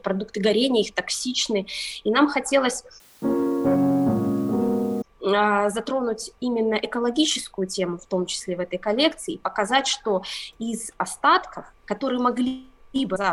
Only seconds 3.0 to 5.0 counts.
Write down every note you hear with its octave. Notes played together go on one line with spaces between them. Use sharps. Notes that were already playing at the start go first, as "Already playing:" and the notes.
F3 A#3 C#4
C#3 F#3 C#4 F#4 C#5
A#2 G#3 C#4
G#3 B3 F#4 A#4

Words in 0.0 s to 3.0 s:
продукты горения их токсичны, и нам хотелось